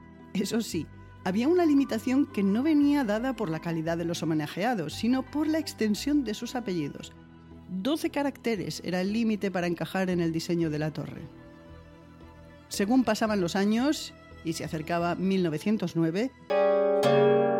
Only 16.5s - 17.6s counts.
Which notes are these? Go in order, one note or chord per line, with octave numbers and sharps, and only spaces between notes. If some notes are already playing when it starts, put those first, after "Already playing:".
Already playing: G3 C#4 G#4
C#3 G3 A#3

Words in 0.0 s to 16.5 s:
Eso sí, había una limitación que no venía dada por la calidad de los homenajeados, sino por la extensión de sus apellidos. 12 caracteres era el límite para encajar en el diseño de la torre. Según pasaban los años y se acercaba 1909,